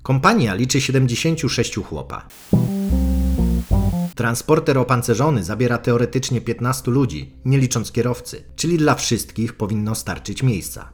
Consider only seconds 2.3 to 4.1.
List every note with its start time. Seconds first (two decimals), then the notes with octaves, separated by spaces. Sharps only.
2.53 B2 E3 G3
2.68 G3
2.89 C2 F#3 C4
3.38 B1 F3 A#3
3.70 G#1 F#2 B2 G3
3.92 F3